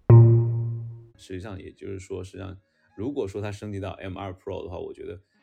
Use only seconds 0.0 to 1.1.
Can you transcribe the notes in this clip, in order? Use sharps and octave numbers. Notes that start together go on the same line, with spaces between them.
A#2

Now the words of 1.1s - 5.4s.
实际上，也就是说，实际上，如果说它升级到 M 二 Pro 的话，我觉得，